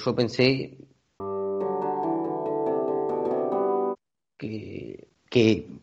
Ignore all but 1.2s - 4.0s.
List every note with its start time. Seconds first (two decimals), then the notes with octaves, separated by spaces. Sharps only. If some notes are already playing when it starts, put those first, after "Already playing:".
Already playing: G2
1.60 D3 F#3
1.82 D3 F#3
2.03 E3
2.24 D3
2.46 D3
2.66 C3
2.88 D3
3.09 B2
3.25 B2
3.31 C3
3.52 G3 B3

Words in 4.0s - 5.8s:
que, que